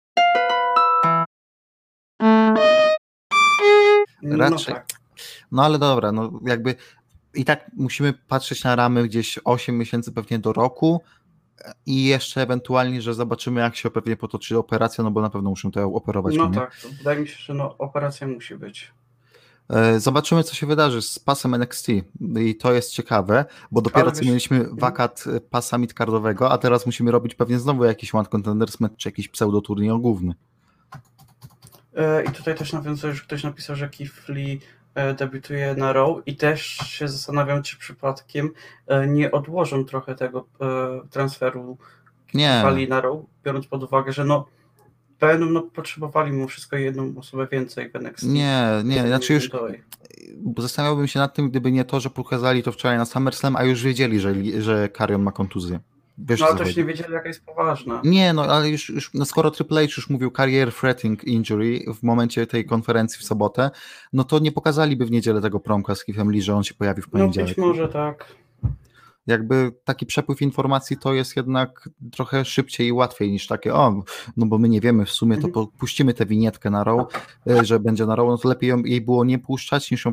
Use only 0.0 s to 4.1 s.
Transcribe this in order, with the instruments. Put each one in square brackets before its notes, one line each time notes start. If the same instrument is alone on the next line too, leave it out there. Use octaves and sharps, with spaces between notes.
[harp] F5
B4
B5
E6
E3
[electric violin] A3
D#5
[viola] D6
G#4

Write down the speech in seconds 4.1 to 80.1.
No Raczej. tak. No ale dobra, no jakby i tak musimy patrzeć na ramy gdzieś 8 miesięcy pewnie do roku i jeszcze ewentualnie, że zobaczymy jak się pewnie potoczy operacja, no bo na pewno muszą to operować. No nie? tak, wydaje mi się, że no, operacja musi być. E, Zobaczymy, co się wydarzy z pasem NXT. I to jest ciekawe, bo dopiero co mieliśmy wakat e, pasa midcardowego, a teraz musimy robić pewnie znowu jakiś One Contenders match, czy jakiś pseudoturniej główny. E, I tutaj też nawiązuje, że ktoś napisał, że e, debiutuje na Raw i też się zastanawiam, czy przypadkiem nie odłożą trochę tego transferu Nie, Fali na Raw, biorąc pod uwagę, że no będą no, potrzebowali mimo wszystko jedną osobę więcej w NXT. nie, nie, znaczy już zastanawiałbym się nad tym, gdyby nie to, że pokazali to wczoraj na SummerSlam, a już wiedzieli, że, że Karion ma kontuzję. Wiesz, No ale też nie wiedzieli, jaka jest poważna. Nie, no ale już, już no skoro Triple H już mówił career threatening injury w momencie tej konferencji w sobotę, no to nie pokazaliby w niedzielę tego promka z Keithem Lee, że on się pojawi w No poniedziałek. być może tak. Jakby taki przepływ informacji to jest jednak trochę szybciej i łatwiej niż takie, o, no bo my nie wiemy w sumie, to mhm. puścimy tę winietkę na row, e, że będzie na row, no to lepiej ją, jej było nie puszczać, niż ją